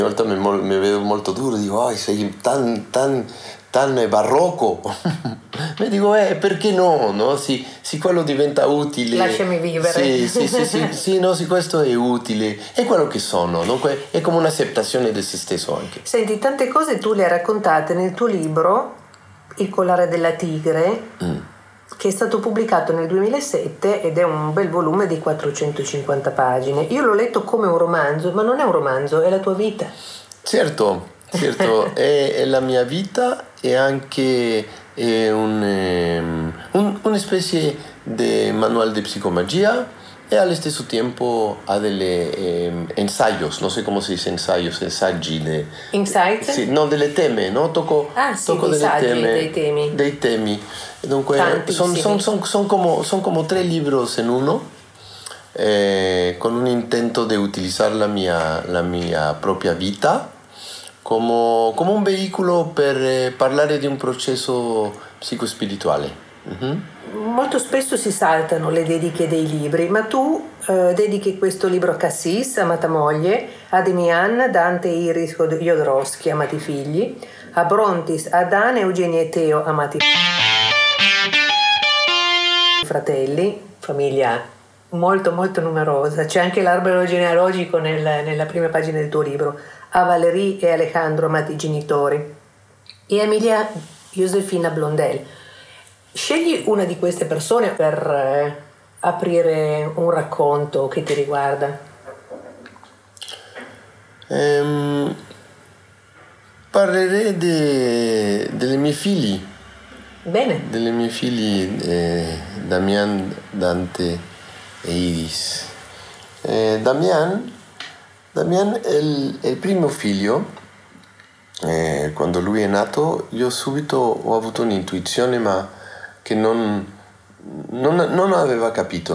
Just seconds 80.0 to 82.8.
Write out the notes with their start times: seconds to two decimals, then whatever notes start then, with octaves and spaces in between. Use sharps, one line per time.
80.01 D4
80.15 F3
80.40 A2
80.72 D5
81.00 G3
81.34 D4
81.50 G#5
81.83 D5
82.08 F4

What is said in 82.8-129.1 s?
fratelli, famiglia molto molto numerosa, c'è anche l'albero genealogico nel, nella prima pagina del tuo libro, a Valerie e Alejandro, amati genitori, e Emilia Josefina Blondel. Scegli una di queste persone per... Eh, aprire un racconto che ti riguarda? Ehm, parlerei de, delle mie figlie. Bene. Delle mie figlie, eh, Damian, Dante e Iris. Eh, Damian, Damian è, il, è il primo figlio. Eh, quando lui è nato, io subito ho avuto un'intuizione, ma che non non, non aveva capito